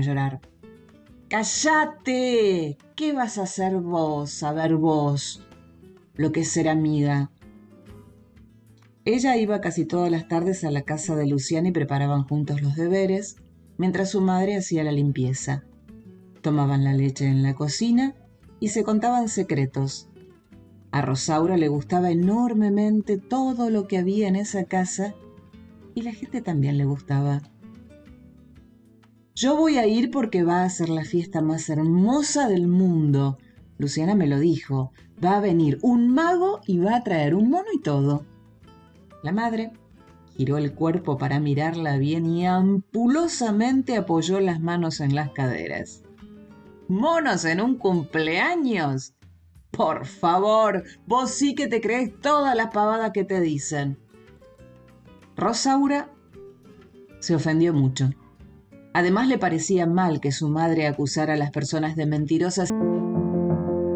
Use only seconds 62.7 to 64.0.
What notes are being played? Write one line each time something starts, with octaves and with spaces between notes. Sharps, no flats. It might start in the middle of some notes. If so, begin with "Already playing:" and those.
Already playing: A3
F3
F3
F2
F3
F2
F3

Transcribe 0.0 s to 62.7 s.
a llorar. ¡Cállate! ¿Qué vas a hacer vos, a ver vos, lo que es ser amiga? Ella iba casi todas las tardes a la casa de Luciana y preparaban juntos los deberes, mientras su madre hacía la limpieza. Tomaban la leche en la cocina y se contaban secretos. A Rosaura le gustaba enormemente todo lo que había en esa casa y la gente también le gustaba. Yo voy a ir porque va a ser la fiesta más hermosa del mundo. Luciana me lo dijo. Va a venir un mago y va a traer un mono y todo. La madre giró el cuerpo para mirarla bien y ampulosamente apoyó las manos en las caderas. ¿Monos en un cumpleaños? Por favor, vos sí que te crees todas las pavadas que te dicen. Rosaura se ofendió mucho. Además le parecía mal que su madre acusara a las personas de mentirosas